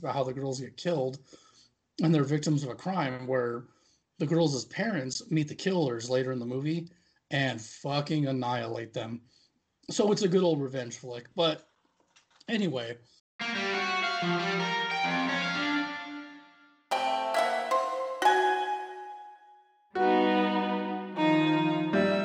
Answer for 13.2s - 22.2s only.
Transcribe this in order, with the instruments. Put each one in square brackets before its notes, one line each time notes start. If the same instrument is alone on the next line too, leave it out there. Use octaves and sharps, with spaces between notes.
[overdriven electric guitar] A#3
G3
F#4
F5
F3
G3
A#4
G5
F2
C#4
F5
D4
[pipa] C3 A3 G5
A#3 E5 F#5
C5
F#4 G#5
[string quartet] G3 B3 D#4 [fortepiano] F#4
[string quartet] D#3 F3 D#4
[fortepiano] G3 [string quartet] E5